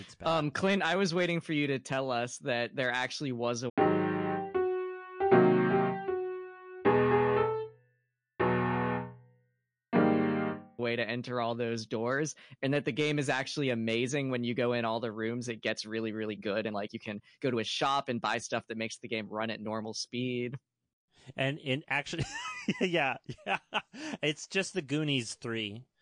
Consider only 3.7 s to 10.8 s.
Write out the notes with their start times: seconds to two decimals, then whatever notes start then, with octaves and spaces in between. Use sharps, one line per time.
3.78 G#2 D#3 F#3 G4
4.54 F#4
5.20 G4
5.31 C3 D#3 F#3 A#3 F#4
5.70 G4
6.08 F#4
6.85 E2 B2 G#3 G#4
7.11 G#4
7.36 A4
8.40 E2 B2 F#3
9.93 G#2 D#3 G3 A#3